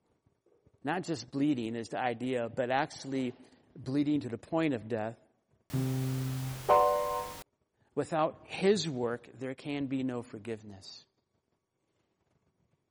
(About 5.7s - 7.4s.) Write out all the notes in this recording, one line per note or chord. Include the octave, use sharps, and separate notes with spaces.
C3
B4 D5 F#5 A#5 C6